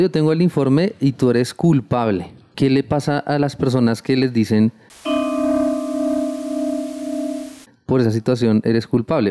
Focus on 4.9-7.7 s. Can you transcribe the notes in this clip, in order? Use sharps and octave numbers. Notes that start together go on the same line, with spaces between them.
C4 D4 D#4 D#5 E5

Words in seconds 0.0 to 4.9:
Yo tengo el informe y tú eres culpable. ¿Qué le pasa a las personas que les dicen